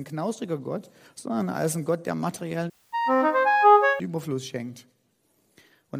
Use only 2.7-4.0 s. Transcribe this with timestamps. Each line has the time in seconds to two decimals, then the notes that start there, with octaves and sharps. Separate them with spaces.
2.93 A#5
3.08 C4
3.22 D#4
3.34 C5
3.45 G#5
3.63 G#4
3.82 C#5